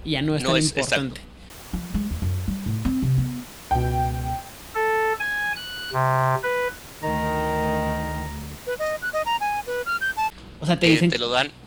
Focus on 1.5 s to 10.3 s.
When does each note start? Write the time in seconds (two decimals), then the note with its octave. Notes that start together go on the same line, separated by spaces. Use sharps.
1.73 F3
1.94 G#3
2.11 D#2
2.22 F#2
2.48 G3
2.66 A2
2.85 C4
3.02 C3
3.18 B3
3.71 C#2 B2 G5
4.75 A4
5.20 G#5
5.56 F#6
5.93 C3
6.43 B4
7.03 D2 D#3 A#5
8.67 B4
8.79 D#5
9.02 F#6
9.13 D#5
9.26 A#5
9.41 G#5
9.67 B4
9.86 F6
10.01 G6
10.17 A5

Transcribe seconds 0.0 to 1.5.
Y ya no es no tan es- importante.